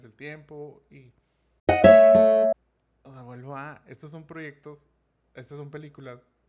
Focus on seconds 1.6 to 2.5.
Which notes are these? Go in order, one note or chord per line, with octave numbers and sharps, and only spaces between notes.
D#5 F#5
A3 C#5 E5
A3